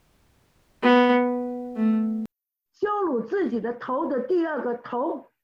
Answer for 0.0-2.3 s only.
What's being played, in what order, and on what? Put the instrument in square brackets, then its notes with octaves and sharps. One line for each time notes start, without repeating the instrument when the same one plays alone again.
[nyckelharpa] B3
A3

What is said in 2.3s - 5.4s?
羞辱自己的头的第二个头